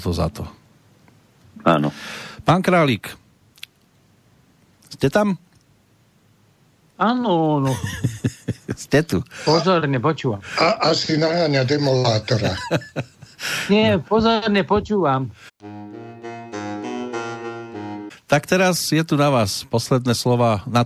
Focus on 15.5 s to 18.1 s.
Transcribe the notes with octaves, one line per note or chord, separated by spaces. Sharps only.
G#2
A#2
A#2
G#2
B2
A#2
A#2
G#2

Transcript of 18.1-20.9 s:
Tak teraz je tu na vás posledné slova na